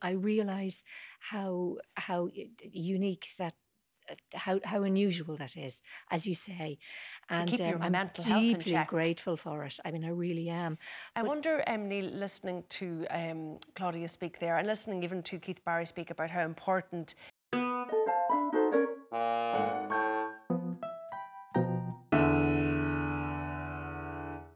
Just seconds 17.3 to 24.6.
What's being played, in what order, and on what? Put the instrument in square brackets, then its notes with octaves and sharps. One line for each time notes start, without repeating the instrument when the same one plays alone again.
[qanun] B3
[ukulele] A4 D#5
C5 F5 A5
D4 E5 B5
D#4 F#4 A4 C5
C#4 A#4 C#5 D5
[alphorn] A#2
[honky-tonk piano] G#1 A3 F#5
[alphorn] A2 [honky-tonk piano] C#6 G6
[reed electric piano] F3 B3
E5
G5 B5
B2 F3 G5 A#5
[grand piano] E2 D3 E5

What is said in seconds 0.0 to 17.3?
I realise how how unique that. How, how unusual that is, as you say, and your I'm mental health in deeply grateful for it. I mean, I really am. I wonder, um, Neale, listening to um, Claudia speak there and listening even to Keith Barry speak about how important,